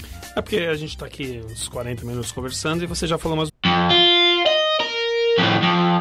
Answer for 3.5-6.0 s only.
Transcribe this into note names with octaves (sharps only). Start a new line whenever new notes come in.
F2
F4
D#5
A#4
F2 A2
F2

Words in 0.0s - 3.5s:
É porque a gente tá aqui uns 40 minutos conversando e você já falou umas